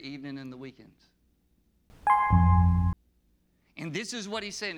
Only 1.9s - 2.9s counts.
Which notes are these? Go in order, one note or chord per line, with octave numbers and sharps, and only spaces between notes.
G#5 C6
G#1 F2